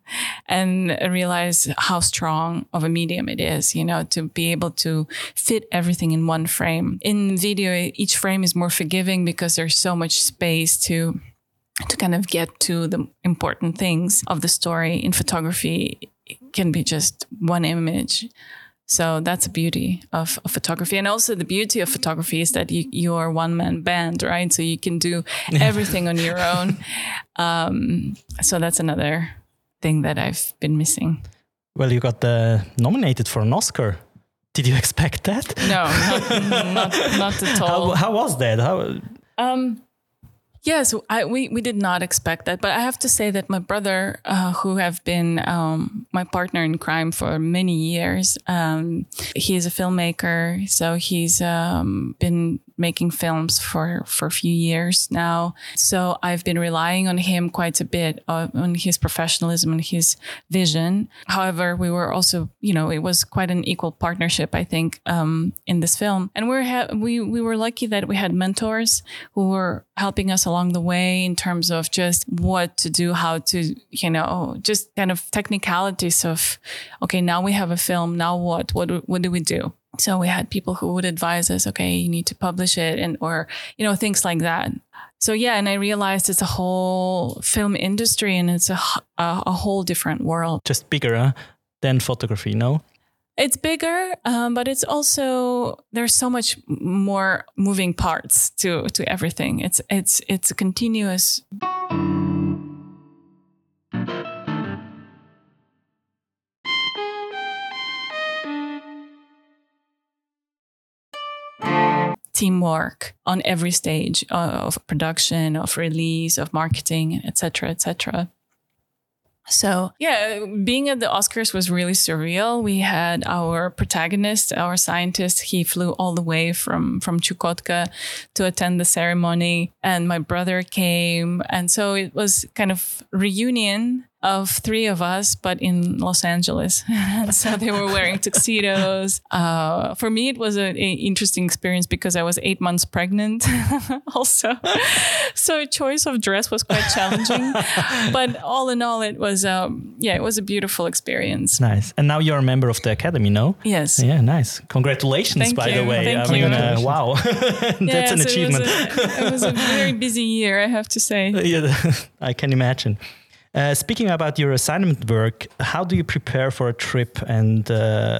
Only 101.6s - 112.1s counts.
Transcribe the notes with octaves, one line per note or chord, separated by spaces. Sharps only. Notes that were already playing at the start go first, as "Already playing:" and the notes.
F#4
F#2 D3 E4
A#2 F#3 D4
E4 F4 A#4 C5 D#5 E5
E5
D#3 A3 D4 D#4 A4
G2 C3 G3
C6
G#4
G5
C6
D#5
D4
D5
D3 F3 A3 D4 A4